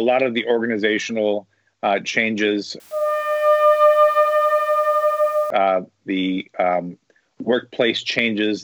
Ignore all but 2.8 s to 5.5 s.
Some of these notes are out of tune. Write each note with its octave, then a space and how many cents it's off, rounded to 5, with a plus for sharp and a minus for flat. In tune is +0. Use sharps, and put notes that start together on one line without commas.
D5 +45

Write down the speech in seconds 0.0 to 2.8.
lot of the organizational uh, changes,